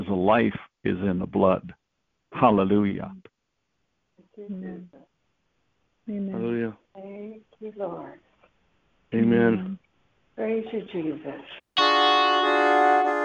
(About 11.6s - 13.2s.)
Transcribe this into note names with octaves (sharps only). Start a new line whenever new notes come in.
D4 F4 F#4 G#4
D4 F4 G#4
D4 F4 G#4